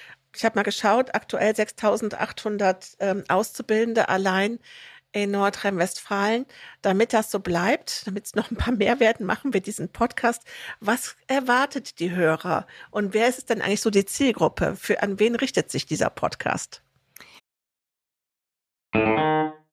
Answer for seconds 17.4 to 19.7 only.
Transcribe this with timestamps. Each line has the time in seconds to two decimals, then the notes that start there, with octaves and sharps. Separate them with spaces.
18.95 A2
19.06 A2
19.17 D#3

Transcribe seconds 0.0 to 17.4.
Ich habe mal geschaut, aktuell 6.800 ähm, Auszubildende allein in Nordrhein-Westfalen. Damit das so bleibt, damit es noch ein paar mehr werden, machen wir diesen Podcast. Was erwartet die Hörer und wer ist denn eigentlich so die Zielgruppe? Für an wen richtet sich dieser Podcast?